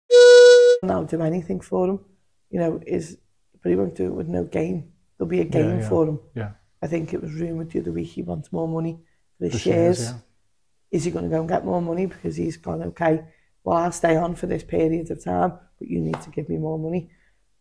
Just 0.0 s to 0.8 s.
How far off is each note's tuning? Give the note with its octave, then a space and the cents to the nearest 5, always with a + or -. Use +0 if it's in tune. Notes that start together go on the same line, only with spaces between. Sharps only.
B4 -20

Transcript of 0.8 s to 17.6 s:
now do anything for him. You know, is but he won't do it with no gain. There'll be a gain yeah. for him. Yeah. I think it was rumoured the other week he wants more money for his The shares. shares, yeah. Is he going to go and get more money because he's gone, okay, well, I'll stay on for this period of time, but you need to give me more money.